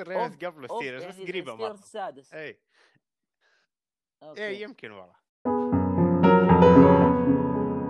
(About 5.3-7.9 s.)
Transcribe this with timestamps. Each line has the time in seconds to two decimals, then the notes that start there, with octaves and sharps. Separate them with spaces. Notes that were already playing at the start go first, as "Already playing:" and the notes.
5.45 B3 G#4
5.72 F#2
5.98 F3
6.23 F#3 A#4
6.43 A#4
6.49 F2
6.62 B4
6.75 C#3
6.82 C#5
7.01 B3
7.27 C#3
7.54 G#3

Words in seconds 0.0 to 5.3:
الريفنز أوف، قبل أوف، الستيلرز بس يعني قريبه مرة. السادس. إي. أوكي. إي يمكن ورا